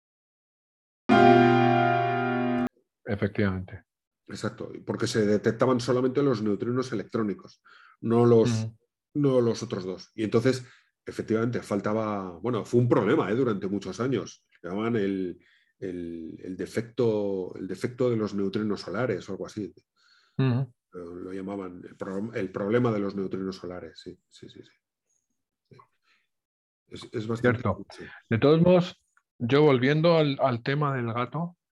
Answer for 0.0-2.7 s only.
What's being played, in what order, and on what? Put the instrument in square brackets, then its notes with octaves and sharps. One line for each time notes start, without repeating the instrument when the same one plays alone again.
[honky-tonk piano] B2 F4 G4